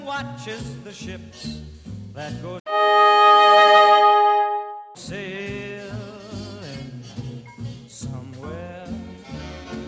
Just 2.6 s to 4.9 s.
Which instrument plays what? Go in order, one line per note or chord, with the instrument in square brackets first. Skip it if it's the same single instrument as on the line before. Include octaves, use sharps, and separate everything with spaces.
[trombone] G#4 [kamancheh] D#5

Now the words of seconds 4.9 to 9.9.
sailing somewhere